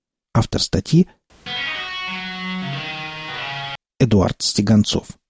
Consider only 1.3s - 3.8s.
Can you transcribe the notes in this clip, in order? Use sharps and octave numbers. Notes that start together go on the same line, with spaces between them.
B3
C#4
D#4
F#4
F#3
C#3
D#3
B2
C#3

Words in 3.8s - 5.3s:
Эдуард Стеганцов.